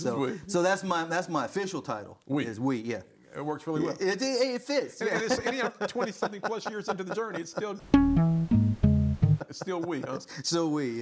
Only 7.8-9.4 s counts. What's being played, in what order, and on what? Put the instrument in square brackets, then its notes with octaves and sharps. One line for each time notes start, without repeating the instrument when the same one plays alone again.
[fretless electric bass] D#1 C#4
E3
G#2 G#3 A#3
E2 C#3 G#3
G#2 D3 D#3